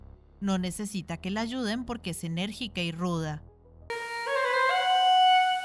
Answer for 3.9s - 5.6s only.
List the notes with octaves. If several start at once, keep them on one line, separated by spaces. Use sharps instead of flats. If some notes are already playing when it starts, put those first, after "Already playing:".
Already playing: A#4
C#5
C5
B4
C5
F#5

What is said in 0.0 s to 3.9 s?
No necesita que la ayuden porque es enérgica y ruda.